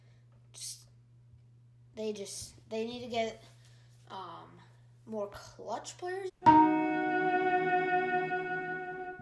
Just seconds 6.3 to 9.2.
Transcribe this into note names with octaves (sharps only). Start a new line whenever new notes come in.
D#4 F#4 A#5